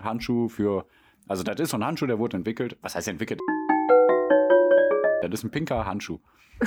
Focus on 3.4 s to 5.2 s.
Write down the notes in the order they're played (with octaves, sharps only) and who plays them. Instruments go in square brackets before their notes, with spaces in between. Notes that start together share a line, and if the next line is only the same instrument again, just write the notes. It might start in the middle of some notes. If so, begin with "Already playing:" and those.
Already playing: [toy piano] F#4
D#4
D#4 G5
B4 F#5
F#4 E5
D#4 C#5
F4 C#5
C#5
D5
G#4
D#5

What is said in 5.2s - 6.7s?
Das ist ein pinker Handschuh.